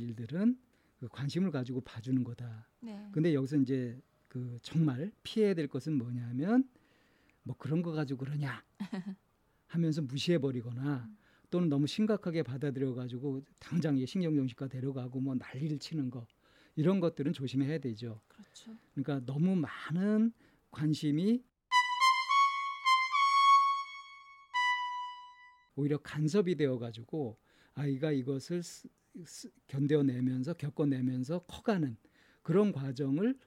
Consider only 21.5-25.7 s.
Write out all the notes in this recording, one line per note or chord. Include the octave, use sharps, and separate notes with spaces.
B5
C6
C#6
C6
C#6
B5